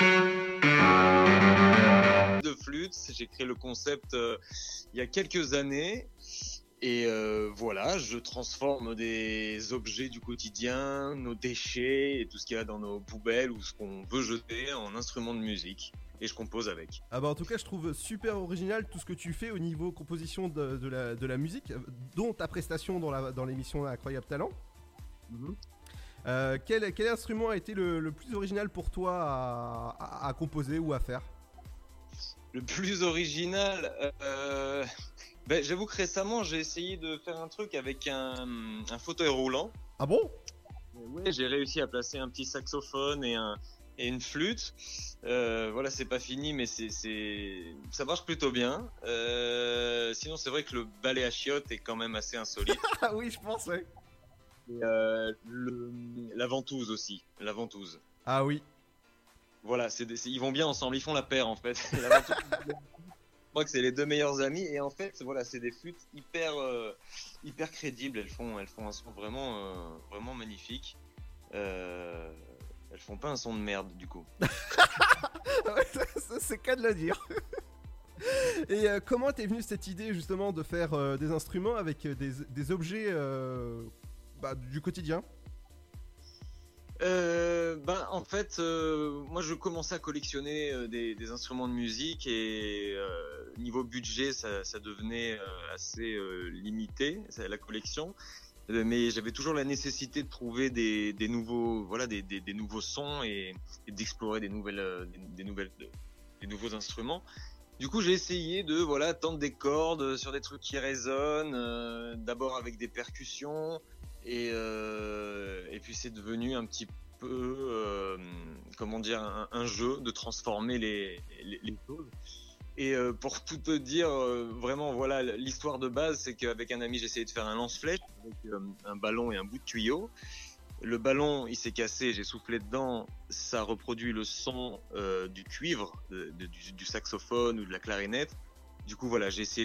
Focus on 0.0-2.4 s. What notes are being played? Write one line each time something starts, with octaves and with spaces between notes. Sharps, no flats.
F#3
D3
F#2
G2
G2
G2
A2
G2
G2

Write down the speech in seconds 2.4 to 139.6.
de flûte. J'ai créé le concept euh, il y a quelques années. Et euh, voilà, je transforme des objets du quotidien, nos déchets et tout ce qu'il y a dans nos poubelles ou ce qu'on veut jeter en instruments de musique. Et je compose avec. Ah bah en tout cas, je trouve super original tout ce que tu fais au niveau composition de, de la, de la musique, dont ta prestation dans la- dans l'émission Incroyable Talent. Euh, quel, quel instrument a été le, le plus original pour toi à, à- à composer ou à faire? Le plus original, euh, ben, j'avoue que récemment j'ai essayé de faire un truc avec un, un fauteuil roulant. Ah bon? Ouais, j'ai réussi à placer un petit saxophone et, un, et une flûte. Euh, voilà, c'est pas fini, mais c'est, c'est, ça marche plutôt bien. Euh, sinon, c'est vrai que le balai à chiottes est quand même assez insolite. Ah oui, je pense, ouais. Et, euh, le, la ventouse aussi, la ventouse. Ah oui. Voilà, c'est des- c'est- ils vont bien ensemble, ils font la paire en fait. La ventouse, je crois que c'est les deux meilleurs amis et en fait, voilà, c'est des flûtes hyper, hyper crédibles. Elles font, elles font un son vraiment, vraiment magnifique. Euh, elles font pas un son de merde du coup. C'est qu'à de le dire. Et euh, comment t'es venue cette idée justement de faire euh, des instruments avec euh, des, des objets euh, bah, du quotidien? Euh, ben, en fait, euh, moi je commençais à collectionner euh, des, des instruments de musique et euh, niveau budget, ça, ça devenait euh, assez euh, limité, la collection. Euh, mais j'avais toujours la nécessité de trouver des, des nouveaux, voilà, des, des, des nouveaux sons et, d'explorer des nouvelles, euh, des nouvelles, des nouveaux instruments. Du coup, j'ai essayé de voilà tendre des cordes sur des trucs qui résonnent, euh, d'abord avec des percussions, et, euh, et puis c'est devenu un petit peu, euh, comment dire, un, un jeu de transformer les, les, les choses. Et euh, pour tout te dire, euh, vraiment, voilà, l'histoire de base, c'est qu'avec un ami, essayé de faire un lance-flèche avec euh, un ballon et un bout de tuyau. Le ballon, il s'est cassé, j'ai soufflé dedans, ça reproduit le son euh, du cuivre, du, saxophone ou de la clarinette. Du coup, voilà, j'ai essayé